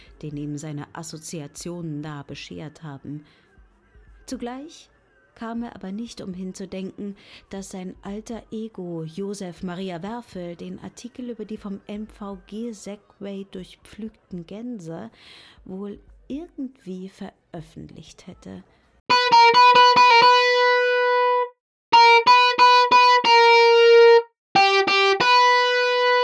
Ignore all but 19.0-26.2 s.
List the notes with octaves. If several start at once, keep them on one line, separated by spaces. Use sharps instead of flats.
B4
A#4
B4
B4
B4
A#4
B4
A#4
B4
B4
B4
A#4
G4
G4
B4